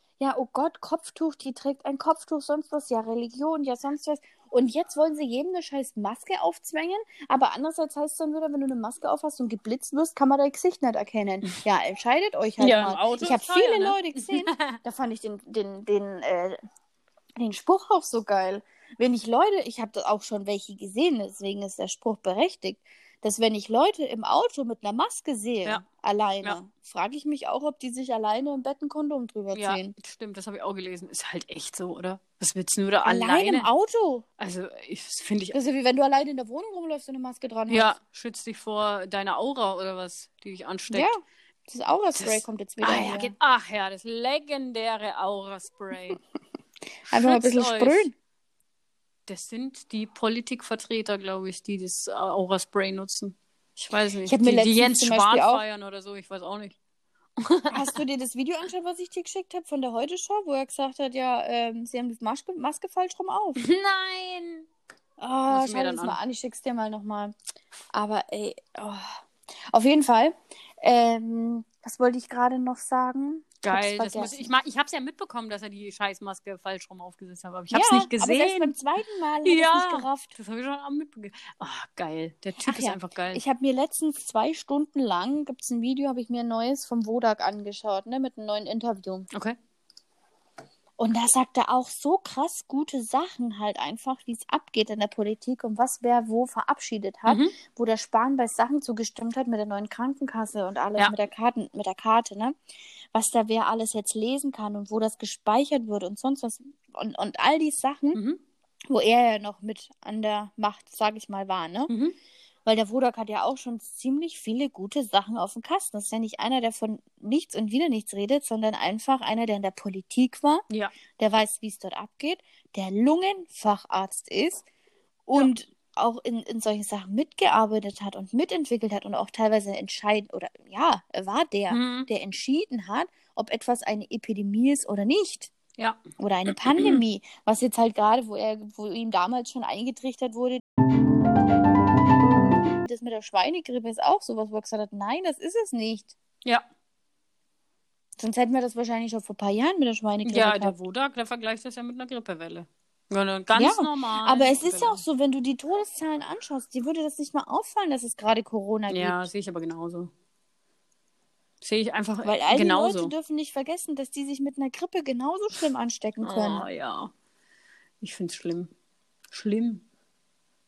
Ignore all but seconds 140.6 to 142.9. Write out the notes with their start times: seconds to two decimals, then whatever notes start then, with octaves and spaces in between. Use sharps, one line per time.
140.78 C3 A5
140.91 D2
141.07 D2
141.21 D2 F5
141.35 G2 G5
141.50 G2 F5
141.64 G2 A5
141.75 G2 B5
141.87 A5
141.93 C3 B5
142.08 C3 A5
142.20 B3 B5
142.31 A5
142.36 G3
142.51 F4 A5
142.66 F4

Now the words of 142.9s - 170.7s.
das mit der Schweinegrippe ist auch sowas, wo er gesagt hat, nein, das ist es nicht. Ja. Sonst hätten wir das wahrscheinlich schon vor ein paar Jahren mit der Schweinegrippe Ja, gehabt. der Wodak, der vergleicht das ja mit einer Grippewelle. Ja, eine ganz Ja, normal. Aber es ist ja auch so, wenn du die Todeszahlen anschaust, dir würde das nicht mal auffallen, dass es gerade Corona gibt. Ja, sehe ich aber genauso. Sehe ich einfach Weil all die genauso. Leute dürfen nicht vergessen, dass die sich mit einer Grippe genauso schlimm anstecken können. Oh ja. Ich finde es schlimm. Schlimm.